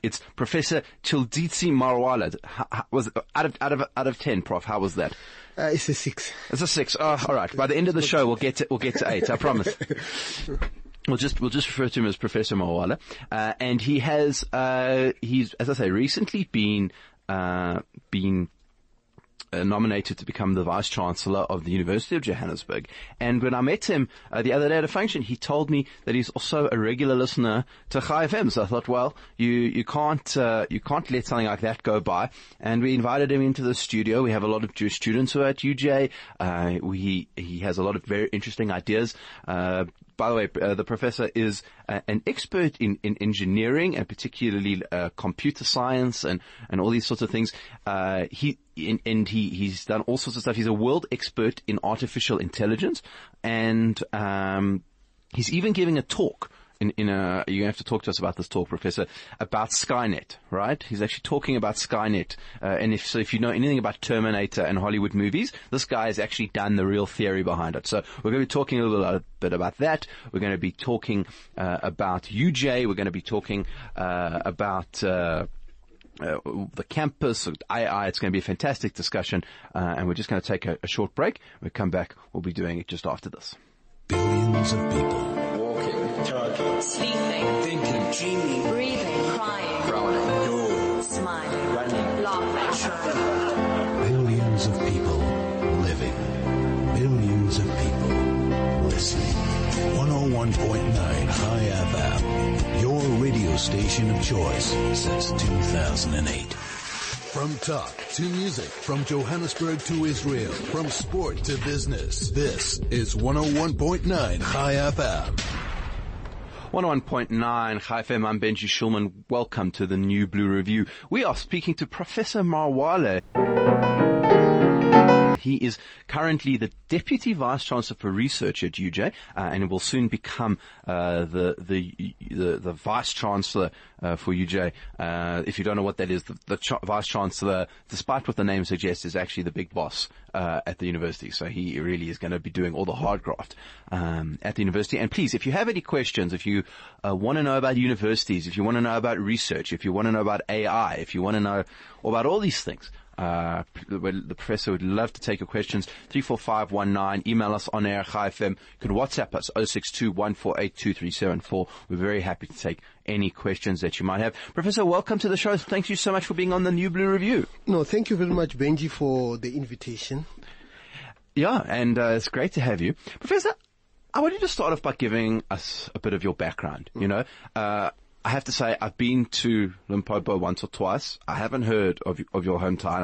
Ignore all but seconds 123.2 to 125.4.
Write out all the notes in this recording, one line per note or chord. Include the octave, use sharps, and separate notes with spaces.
B2 G3 A#3 A4
A#4
B4
B2 F#3 A3 C5
B4
C#3 E3 G#3 A#4
A4
D#3 G3 A#3 G#4
C#3 F3 A#3
A#4
C#3 F#3 A3 A4
B4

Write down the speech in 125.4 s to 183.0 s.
He is currently the Deputy Vice Chancellor for Research at UJ, uh, and will soon become uh, the, the, the, the Vice Chancellor uh, for UJ. Uh, if you don't know what that is, the, the Vice Chancellor, despite what the name suggests, is actually the big boss uh, at the university. So he really is going to be doing all the hard graft um, at the university. And please, if you have any questions, if you uh, want to know about universities, if you want to know about research, if you want to know about AI, if you want to know about all these things, uh, the professor would love to take your questions. 34519. Email us on air, Chai FM. You can WhatsApp us, 62 We're very happy to take any questions that you might have. Professor, welcome to the show. Thank you so much for being on the New Blue Review. No, thank you very much, Benji, for the invitation. Yeah, and uh, it's great to have you. Professor, I wanted to start off by giving us a bit of your background. You know, uh, I have to say I've been to Limpopo once or twice. I haven't heard of of your hometown.